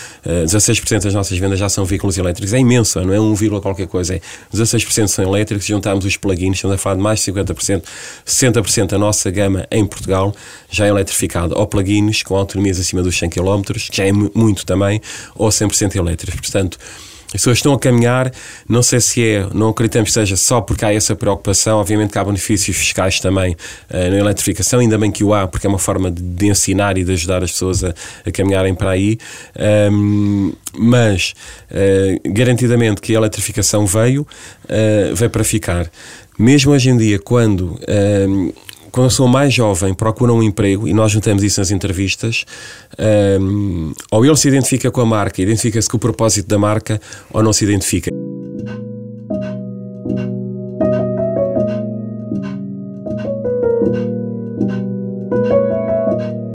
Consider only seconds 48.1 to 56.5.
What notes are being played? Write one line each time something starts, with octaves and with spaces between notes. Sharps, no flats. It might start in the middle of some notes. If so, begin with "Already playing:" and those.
Already playing: C#3 E3 G3 B4
A#2 G#3
B2 G3 D#5
B2 G3
B2 G3 D#5
D#5
E5
C#5
A#2 G#3 D#5
C#3 G3
A#2 G#3 D#5
C#5
B4
A#4
A#2 G3 B4
B2 G3
A#2 G#3 B4
C#5
E5
E5
A#2 G3 D#5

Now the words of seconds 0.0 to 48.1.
16% das nossas vendas já são veículos elétricos. É imenso, não é 1, qualquer coisa. É 16% são elétricos. Juntarmos os plugins, estamos a falar de mais de 50%. 60% da nossa gama em Portugal já é eletrificado. Ou plugins com autonomias acima dos 100 km, que já é muito também, ou 100% elétricos. Portanto, as pessoas estão a caminhar, não sei se é, não acreditamos que seja só porque há essa preocupação, obviamente que há benefícios fiscais também uh, na eletrificação, ainda bem que o há, porque é uma forma de, de ensinar e de ajudar as pessoas a, a caminharem para aí, um, mas uh, garantidamente que a eletrificação veio, uh, veio para ficar. Mesmo hoje em dia, quando quando eu sou mais jovem, procuram um emprego, e nós notamos isso nas entrevistas, um, ou ele se identifica com a marca, identifica-se com o propósito da marca, ou não se identifica.